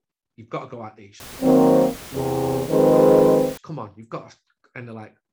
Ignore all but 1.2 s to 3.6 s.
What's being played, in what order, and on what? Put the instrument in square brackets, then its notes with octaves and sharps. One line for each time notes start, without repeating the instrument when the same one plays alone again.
[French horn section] D#3 F#3 A#3 C4
E2 C3
D#3 F3 G#3 C4 G#4 B4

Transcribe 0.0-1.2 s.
You've got to go at these.